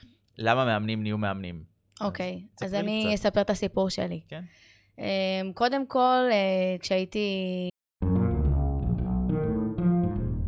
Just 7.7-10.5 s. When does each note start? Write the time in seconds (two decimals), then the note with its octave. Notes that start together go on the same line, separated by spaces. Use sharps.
8.02 F#2
8.16 A#2
8.31 D2
8.45 C#2
8.82 A#1
8.98 B1
9.29 D#3
9.43 A2
9.78 F3
10.03 G#2
10.16 D#1